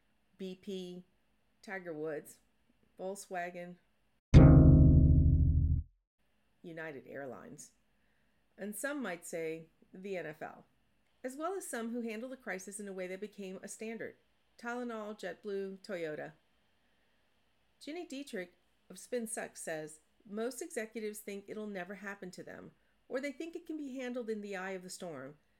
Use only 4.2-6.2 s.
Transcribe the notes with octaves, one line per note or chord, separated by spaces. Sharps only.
E1 C#2 C3 D#3